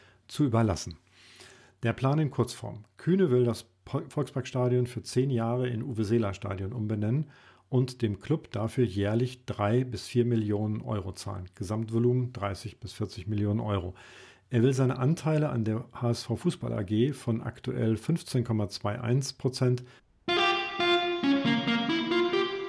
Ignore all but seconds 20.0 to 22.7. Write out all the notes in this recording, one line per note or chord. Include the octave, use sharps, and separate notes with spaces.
F4
G4
F4
C#4
A#3
A#3
E4
F4
G4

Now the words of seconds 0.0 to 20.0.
zu überlassen. Der Plan in Kurzform. Kühne will das Volksparkstadion für zehn Jahre in Uwe Seeler Stadion umbenennen und dem Club dafür jährlich drei bis vier Millionen Euro zahlen. Gesamtvolumen 30 bis 40 Millionen Euro. Er will seine Anteile an der HSV Fußball AG von aktuell 15,21 Prozent